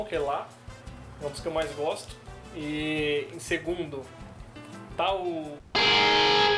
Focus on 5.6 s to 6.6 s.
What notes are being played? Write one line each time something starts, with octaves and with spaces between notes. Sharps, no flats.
G#4 A#4